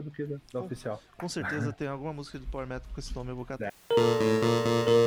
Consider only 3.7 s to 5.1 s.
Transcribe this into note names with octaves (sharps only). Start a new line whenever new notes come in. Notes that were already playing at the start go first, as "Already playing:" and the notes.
A#4
A#2 A4
A2
A#2
A#2
A#2 A#4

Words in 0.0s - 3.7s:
do que da, da oficial. Com certeza tem alguma música de power metal com esse nome catar.